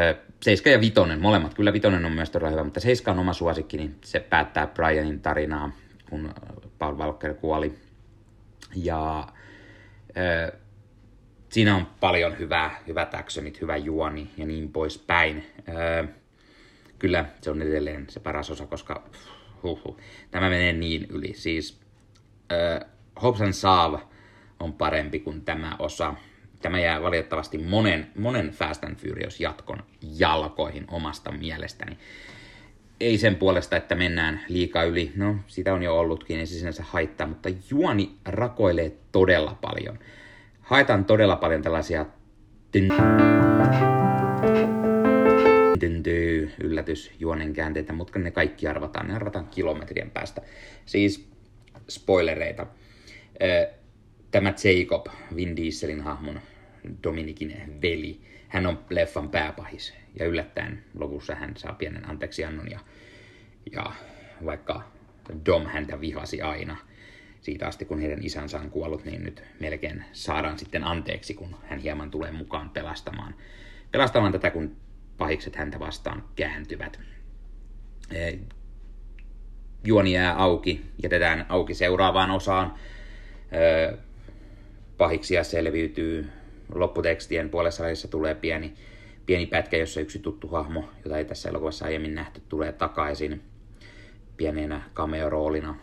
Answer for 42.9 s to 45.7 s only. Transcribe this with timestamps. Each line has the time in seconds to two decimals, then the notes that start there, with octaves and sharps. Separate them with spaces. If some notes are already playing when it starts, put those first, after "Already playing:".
Already playing: D4
42.98 A2
43.19 D4
43.40 A2
43.60 C3
43.81 G4
44.01 G3
44.22 G4
44.43 A3
44.64 A3
44.84 A3
45.05 C4
45.25 A4
45.45 A4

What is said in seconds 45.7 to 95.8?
yllätysjuonen käänteitä, mutta ne kaikki arvataan. Ne arvataan kilometrien päästä. Siis spoilereita. Tämä Jacob, Vin Dieselin hahmon Dominikin veli, hän on leffan pääpahis. Ja yllättäen lopussa hän saa pienen anteeksiannon ja, ja vaikka Dom häntä vihasi aina. Siitä asti, kun heidän isänsä on kuollut, niin nyt melkein saadaan sitten anteeksi, kun hän hieman tulee mukaan pelastamaan, pelastamaan tätä, kun pahikset häntä vastaan kääntyvät. Juoni jää auki, jätetään auki seuraavaan osaan. Öö, pahiksia selviytyy. Lopputekstien puolessa välissä tulee pieni, pieni pätkä, jossa yksi tuttu hahmo, jota ei tässä elokuvassa aiemmin nähty, tulee takaisin pienenä cameo-roolina.